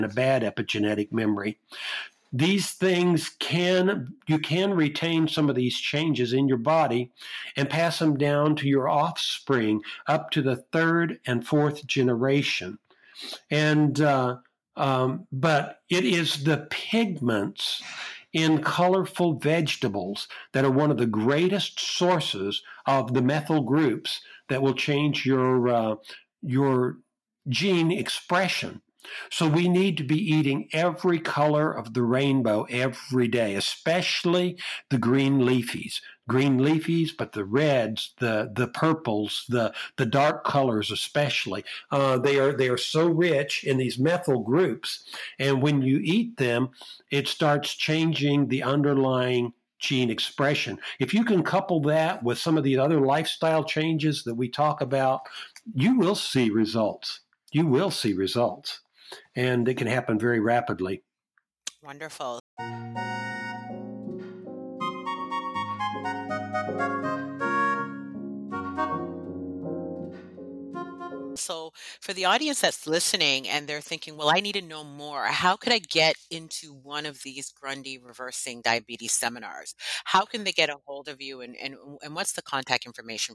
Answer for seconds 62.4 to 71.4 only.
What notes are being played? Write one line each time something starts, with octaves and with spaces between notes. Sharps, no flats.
A#2 F#5 A#5
G#3 C4 F#4 C#5 F#5 A#5
A#2
G#3 C4 F#4 C#5
F#3
C4 D#4
F#3 C6 D#6
A#5 C#6
C4 D#4
A#5 C#6
G#2 A#5 C#6
G#5 C6
F#3 C#4 G#4 C5
F#5 A#5
G#2 D#5 F#5
D#5 F#5
F#3 C#4 G#4 C5
C#5 F5
C#3 C5 D#5
G#3 C#4 F4 A#4 C#5
C#3
G#3 C#4 F4
F#2 F#4 A#4
D#4 F#4
F3 C4 D#4 A#4
F#2
F3 C4 D#4 A#4
F#3
C#4 G#4 C5
F#3 F4
F4
C#4 G#4 C5